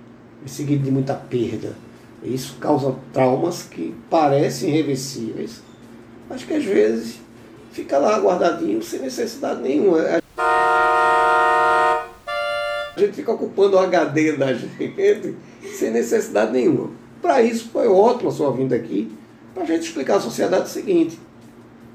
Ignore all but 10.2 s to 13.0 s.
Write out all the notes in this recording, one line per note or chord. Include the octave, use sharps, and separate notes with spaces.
F4 F#4 A#4 D#5
D5 F5